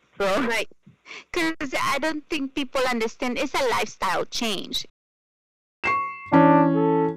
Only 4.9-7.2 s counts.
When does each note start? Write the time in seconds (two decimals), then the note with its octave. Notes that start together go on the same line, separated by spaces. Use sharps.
5.84 C#6 C7 E7
6.32 E3 C#4 D4
6.75 A4